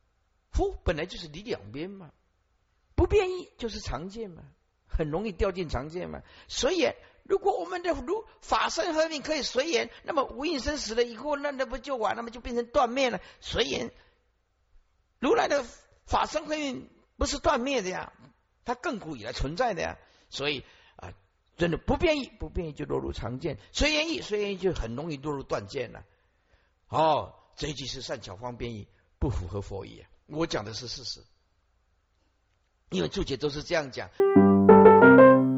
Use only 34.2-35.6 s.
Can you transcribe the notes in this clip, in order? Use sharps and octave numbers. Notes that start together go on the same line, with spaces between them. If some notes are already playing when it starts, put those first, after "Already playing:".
Already playing: G4
G2
G3 A4
A4
C3 A#4
C5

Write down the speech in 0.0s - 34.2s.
：“佛本来就是离两边嘛，不变异就是常见嘛，很容易掉进常见嘛，所以。”如果我们的如法身和命可以随缘，那么无应生死了以后，那那不就完？那么就变成断灭了。随缘，如来的法身和命不是断灭的呀，它亘古以来存在的呀。所以啊，真的不变异，不变异就落入常见；随缘异，随缘异就很容易落入断见了。哦，这一句是善巧方便异，不符合佛意啊。我讲的是事实，因为注解都是这样讲。